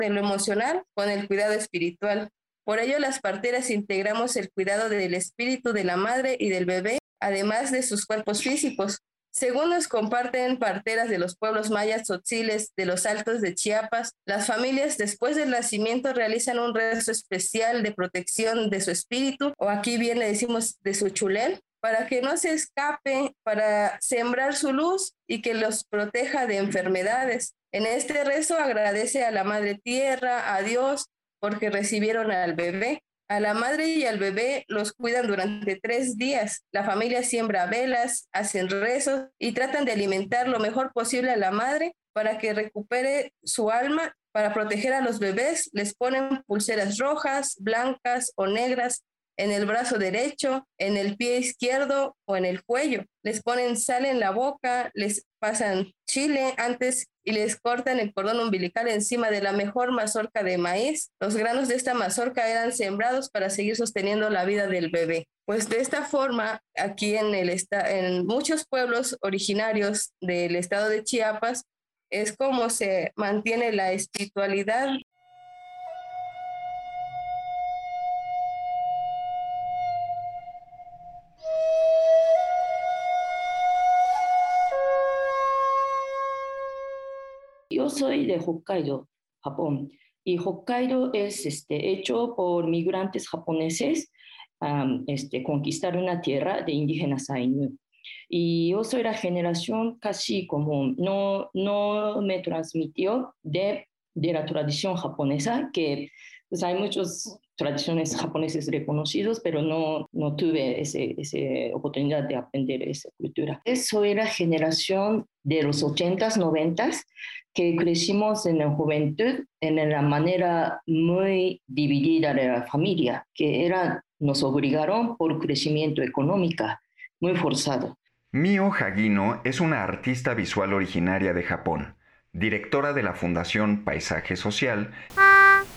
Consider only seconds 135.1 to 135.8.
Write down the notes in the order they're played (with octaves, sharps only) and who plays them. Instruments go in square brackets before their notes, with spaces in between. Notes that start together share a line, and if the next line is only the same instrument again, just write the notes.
[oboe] G4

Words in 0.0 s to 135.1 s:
de lo emocional, con el cuidado espiritual. Por ello, las parteras integramos el cuidado del espíritu de la madre y del bebé, además de sus cuerpos físicos. Según nos comparten parteras de los pueblos mayas tzotziles de los altos de Chiapas, las familias después del nacimiento realizan un rezo especial de protección de su espíritu, o aquí bien le decimos de su chulel, para que no se escape, para sembrar su luz y que los proteja de enfermedades. En este rezo agradece a la Madre Tierra, a Dios, porque recibieron al bebé. A la madre y al bebé los cuidan durante tres días. La familia siembra velas, hacen rezos y tratan de alimentar lo mejor posible a la madre para que recupere su alma. Para proteger a los bebés les ponen pulseras rojas, blancas o negras en el brazo derecho, en el pie izquierdo o en el cuello. Les ponen sal en la boca, les pasan chile antes y les cortan el cordón umbilical encima de la mejor mazorca de maíz. Los granos de esta mazorca eran sembrados para seguir sosteniendo la vida del bebé. Pues de esta forma, aquí en, el en muchos pueblos originarios del estado de Chiapas, es como se mantiene la espiritualidad de Hokkaido, Japón, y Hokkaido es este, hecho por migrantes japoneses, este, conquistar una tierra de indígenas Ainu. Y yo soy la generación casi como no, no me transmitió de, de la tradición japonesa, que pues hay muchas tradiciones japonesas reconocidas, pero no, no tuve esa oportunidad de aprender esa cultura. Soy la generación de los 80s, 90s, que crecimos en la juventud en la manera muy dividida de la familia, que era, nos obligaron por crecimiento económico, muy forzado. Mio Hagino es una artista visual originaria de Japón, directora de la Fundación Paisaje Social